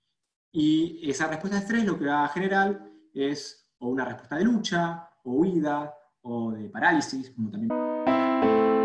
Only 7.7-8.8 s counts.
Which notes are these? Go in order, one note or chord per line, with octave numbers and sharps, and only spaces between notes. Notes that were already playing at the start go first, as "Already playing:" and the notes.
Already playing: B3 D#4
C4 E4
A3 C4